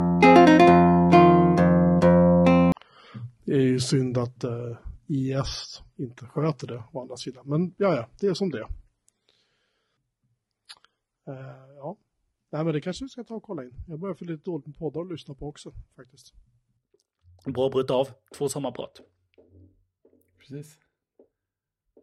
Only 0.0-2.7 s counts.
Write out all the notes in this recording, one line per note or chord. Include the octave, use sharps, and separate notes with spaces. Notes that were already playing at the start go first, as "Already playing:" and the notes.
Already playing: F2
C4 G#4
F4
D#4
F4
F2
D#3 F4
F2
F2
C4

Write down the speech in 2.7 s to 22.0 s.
Det är ju synd att eh, IS inte sköter det å andra sidan. Men ja, ja, det är som det. Eh, ja, Nej, men det kanske vi ska ta och kolla in. Jag börjar få lite dåligt med poddar att lyssna på också faktiskt. Bra brutit av. Två sommarprat. Precis.